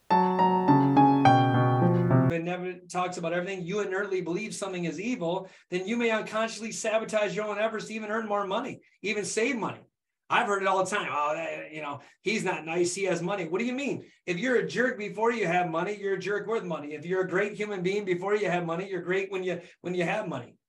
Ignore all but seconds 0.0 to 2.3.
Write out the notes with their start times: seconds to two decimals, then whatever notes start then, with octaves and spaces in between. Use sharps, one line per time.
0.11 F#3 A5
0.39 F#3 A#5
0.68 C#3 A5
0.96 C#3 G#5
1.25 B2 G5
1.54 B2
1.82 F3
2.10 C3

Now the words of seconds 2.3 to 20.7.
have negative talks about everything, you inertly believe something is evil, then you may unconsciously sabotage your own efforts to even earn more money, even save money. I've heard it all the time. Oh, you know, he's not nice. He has money. What do you mean? If you're a jerk before you have money, you're a jerk with money. If you're a great human being before you have money, you're great when you when you have money.